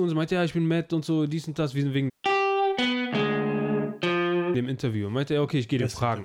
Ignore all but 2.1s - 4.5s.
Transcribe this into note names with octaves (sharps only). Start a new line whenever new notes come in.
G4
B3
D2 G#3
F3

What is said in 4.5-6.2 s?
dem Interview. Und meinte, ja, okay, ich gehe dir fragen.